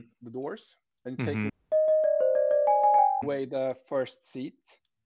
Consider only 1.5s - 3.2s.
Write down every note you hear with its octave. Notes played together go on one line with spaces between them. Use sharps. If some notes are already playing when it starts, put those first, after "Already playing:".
D#5
D#5
D5
C5
D5
D5
G#5
G#5
G#5
G5